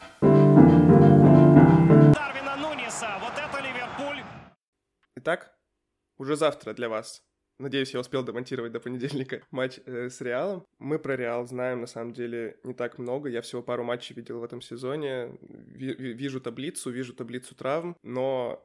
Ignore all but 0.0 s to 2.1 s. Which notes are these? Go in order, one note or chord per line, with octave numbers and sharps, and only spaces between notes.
D3 G3 C4 E4
F2 E3 A#3 D4
G2 D3 G3 A#3 F4
E2 D3 F3 C4 E4
C2 C3 E3
D3 A3 E4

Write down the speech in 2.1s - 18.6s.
Дарвина Нуниса. Вот это Ливерпуль. Итак, уже завтра для вас Надеюсь, я успел демонтировать до понедельника матч э, с Реалом. Мы про Реал знаем, на самом деле, не так много. Я всего пару матчей видел в этом сезоне. Ви- вижу таблицу, вижу таблицу травм, но